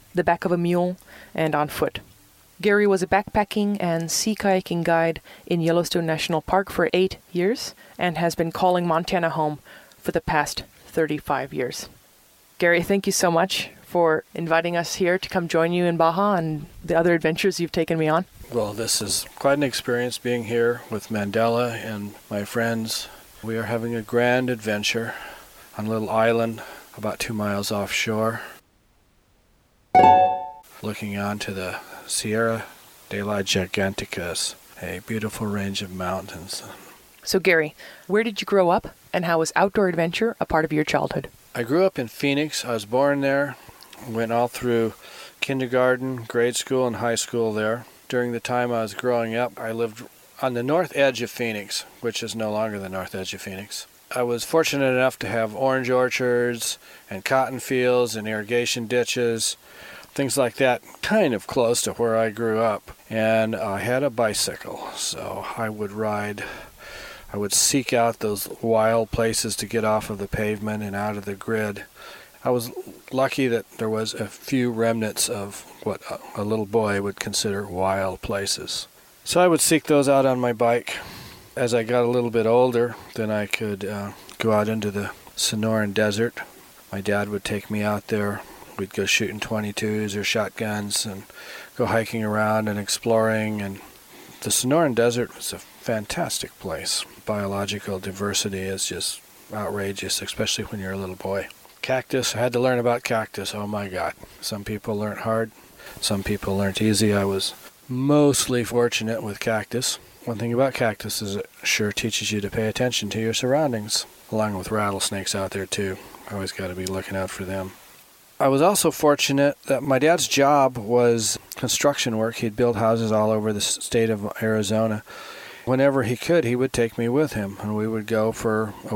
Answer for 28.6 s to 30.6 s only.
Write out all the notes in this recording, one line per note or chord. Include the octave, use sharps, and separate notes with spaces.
C#5 F#5 A5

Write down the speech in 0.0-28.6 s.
the back of a mule, and on foot. Gary was a backpacking and sea kayaking guide in Yellowstone National Park for eight years and has been calling Montana home for the past 35 years. Gary, thank you so much for inviting us here to come join you in Baja and the other adventures you've taken me on. Well, this is quite an experience being here with Mandela and my friends we are having a grand adventure on a little island about two miles offshore,